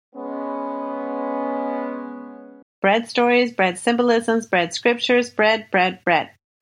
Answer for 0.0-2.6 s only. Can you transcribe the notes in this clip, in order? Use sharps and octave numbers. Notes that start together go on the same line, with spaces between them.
G#3 B3 C#4